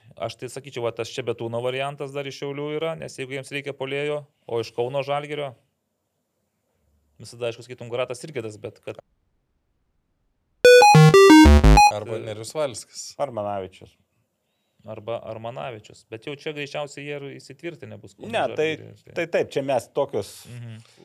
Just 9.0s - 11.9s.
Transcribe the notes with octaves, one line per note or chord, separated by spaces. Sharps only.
B4
G#5
D#3
G4
D#4
D2
G#1
G#5